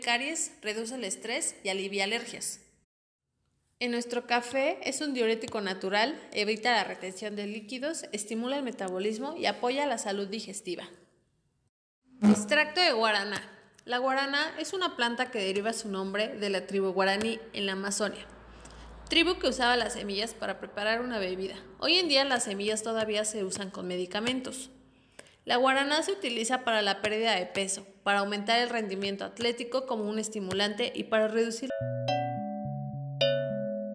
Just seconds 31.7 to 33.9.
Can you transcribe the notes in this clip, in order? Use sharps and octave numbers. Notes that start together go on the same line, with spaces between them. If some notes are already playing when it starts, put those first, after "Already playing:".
Already playing: C#5 E5
B2
C#4 D5 F#5
G#3
C#3
C#3
B3 C#5 E5
G#3